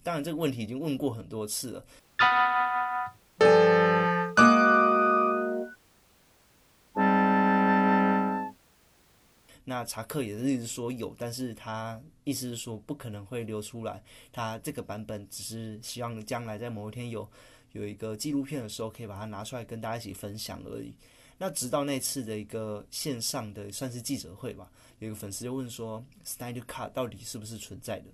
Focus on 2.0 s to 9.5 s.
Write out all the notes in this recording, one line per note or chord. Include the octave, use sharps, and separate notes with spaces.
F#5 B5 D#6 F6 A6
G2 F3 A4 G#5
G#3 A#3 F#4 D6 D#6 F#6
G#2 G3 C4 A5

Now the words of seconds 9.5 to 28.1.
那查克也是一直说有，但是他意思是说不可能会流出来。他这个版本只是希望将来在某一天有有一个纪录片的时候，可以把它拿出来跟大家一起分享而已。那直到那次的一个线上的算是记者会吧。有个粉丝就问说，Snyder Cut 到底是不是存在的？